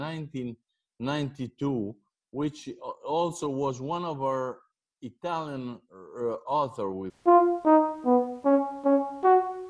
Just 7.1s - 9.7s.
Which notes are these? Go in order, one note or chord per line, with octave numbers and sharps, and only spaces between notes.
F4
D#4
B3
C#4
C#4
F#4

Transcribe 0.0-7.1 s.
1992, which also was one of our Italian uh, author we